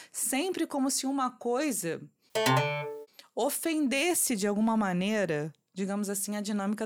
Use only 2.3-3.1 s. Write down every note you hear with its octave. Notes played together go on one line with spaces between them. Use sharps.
A3
C3
D3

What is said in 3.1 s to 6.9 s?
ofendesse de alguma maneira digamos assim, a dinâmica